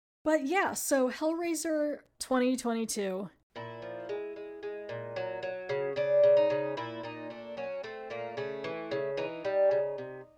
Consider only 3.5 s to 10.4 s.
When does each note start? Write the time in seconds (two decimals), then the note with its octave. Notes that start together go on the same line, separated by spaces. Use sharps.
3.56 A#2 E4
3.82 F3
4.09 G#3
4.36 G#3
4.63 G#3
4.89 A#2
5.16 F#3
5.43 F#3
5.69 C#3
5.96 C#3 D4
6.23 C#3
6.37 D#4
6.50 C#3
6.77 A#2 E4
7.03 A#2 D#4
7.30 A3 D4
7.57 F#3 C#4
7.83 A3 C4
8.10 A#2 A#3
8.37 C#3 A3
8.64 E3
8.91 C#3
9.17 E3 D#4
9.45 G3
9.71 C#3
9.98 C3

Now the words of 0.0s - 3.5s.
But yeah, so Hellraiser 2022,